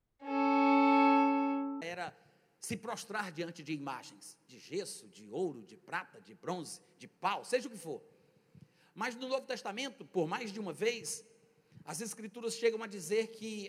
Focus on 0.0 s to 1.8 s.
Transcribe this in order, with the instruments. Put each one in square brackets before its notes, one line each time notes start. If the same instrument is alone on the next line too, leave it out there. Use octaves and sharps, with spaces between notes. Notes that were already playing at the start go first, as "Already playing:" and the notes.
[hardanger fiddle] C#4 A4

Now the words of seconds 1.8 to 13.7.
era se prostrar diante de imagens, de gesso, de ouro, de prata, de bronze, de pau, seja o que for. Mas no Novo Testamento, por mais de uma vez, as Escrituras chegam a dizer que